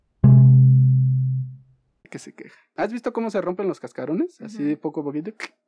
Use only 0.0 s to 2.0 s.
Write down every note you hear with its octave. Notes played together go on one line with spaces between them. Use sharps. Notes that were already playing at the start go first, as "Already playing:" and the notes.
C3 G#3